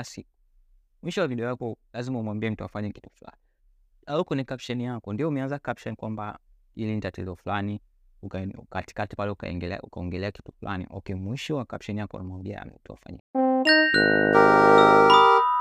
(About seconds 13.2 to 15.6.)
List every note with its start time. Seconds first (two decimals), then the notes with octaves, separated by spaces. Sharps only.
13.35 C4
13.65 D#4 G6 A#6 F7
13.94 G#1 F#6
14.34 G4 A#4
14.78 E6
15.10 B5 D#6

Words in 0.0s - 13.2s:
siku. Mwisho wa video yako lazima umwambie mtu afanye kitu fulani, au kwenye caption yako ndio umeanza caption kwamba ili ni tatizo fulani, katikati pale ukaongelea ukaongelea kitu fulani. Okay, mwisho wa caption yako unamwambia mtu afanye